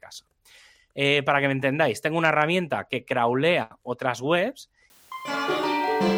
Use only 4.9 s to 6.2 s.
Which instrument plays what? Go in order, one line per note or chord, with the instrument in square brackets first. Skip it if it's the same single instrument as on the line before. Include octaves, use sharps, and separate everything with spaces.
[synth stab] C6
[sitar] A3 C#4 D5
[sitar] D4 D#4 D5 [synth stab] F#4 G#4
[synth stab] D4 [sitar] G4 [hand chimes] A#5
[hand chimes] A4 F#5
[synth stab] G3 F4 [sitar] E4 C5 D5